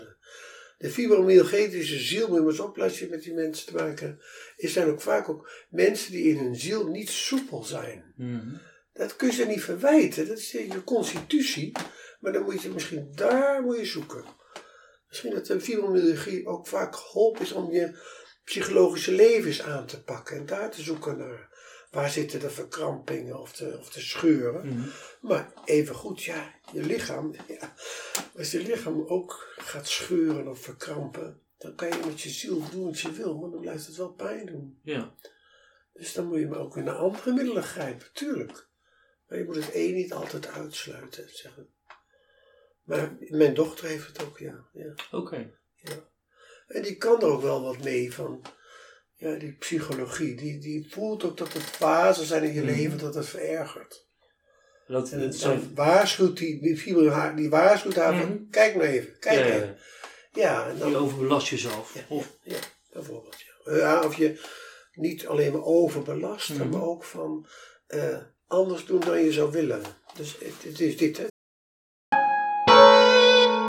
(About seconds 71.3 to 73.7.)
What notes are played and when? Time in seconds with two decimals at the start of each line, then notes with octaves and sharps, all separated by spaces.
72.12 G#5
72.68 A3 A#4 B4 C#5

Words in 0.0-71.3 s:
zijn. De fibromyalgetische ziel, moet je maar eens op als je met die mensen te maken is zijn ook vaak ook mensen die in hun ziel niet soepel zijn. Mhm. Dat kun je ze niet verwijten, dat is je constitutie, maar dan moet je misschien daar moet je zoeken. Misschien dat de fibromyalgie ook vaak geholpen is om je psychologische levens aan te pakken en daar te zoeken naar waar zitten de verkrampingen of de, of de scheuren. Mhm. Maar even goed, ja, je lichaam, ja, als je lichaam ook gaat scheuren of verkrampen, dan kan je met je ziel doen wat je wil, maar dan blijft het wel pijn doen. Ja. Dus dan moet je maar ook naar andere middelen grijpen, tuurlijk. Maar je moet het een niet altijd uitsluiten, zeggen. Maar mijn dochter heeft het ook, ja. ja, Oké. ja. En die kan er ook wel wat mee van, ja, die psychologie. Die, die voelt ook dat er fasen zijn in je Mhm. leven dat het verergert. Dat, En dan zijn... waarschuwt die, die, haar- die waarschuwt haar van, Mhm. kijk nou even, kijk ja, ja, even. Ja, en dan, Je overbelast jezelf. Ja, Of, ja, bijvoorbeeld. Ja. Ja, of je niet alleen maar overbelasten, Mhm. maar ook van eh, anders doen dan je zou willen. Dus het, het is dit, hè?